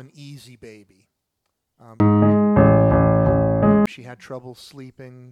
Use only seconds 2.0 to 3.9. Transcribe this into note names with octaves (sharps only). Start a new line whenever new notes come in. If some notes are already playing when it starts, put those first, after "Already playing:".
Already playing: G#2
G#3
A1
A1
A1
G#3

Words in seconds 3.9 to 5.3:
she had trouble sleeping.